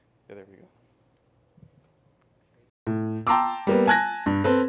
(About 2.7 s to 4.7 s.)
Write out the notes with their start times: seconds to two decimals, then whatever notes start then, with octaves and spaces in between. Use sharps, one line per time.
2.87 A2
3.27 G5 A5 A#5 C6 D6 E6
3.67 G3 A#3 B3
3.87 G#5 A5 F#6 G#6 A#6
4.26 G2
4.44 C4 A4 B4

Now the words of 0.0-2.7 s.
Yeah, there we go.